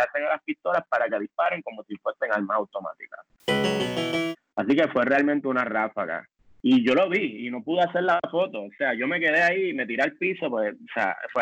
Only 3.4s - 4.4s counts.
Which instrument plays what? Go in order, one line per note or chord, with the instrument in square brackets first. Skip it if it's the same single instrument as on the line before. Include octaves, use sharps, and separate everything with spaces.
[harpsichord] C#2 B4
F#3
B2
E3
E3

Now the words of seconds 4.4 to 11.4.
Así que fue realmente una ráfaga. Y yo lo vi y no pude hacer la foto. O sea, yo me quedé ahí y me tiré al piso, pues, o sea, fue